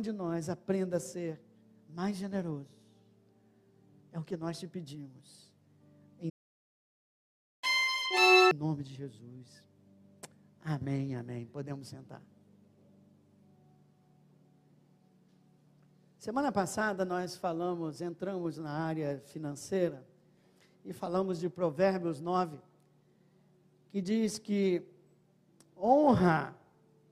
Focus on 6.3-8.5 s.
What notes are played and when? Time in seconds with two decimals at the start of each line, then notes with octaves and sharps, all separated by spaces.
7.63 C6
8.12 F#4 A5 E6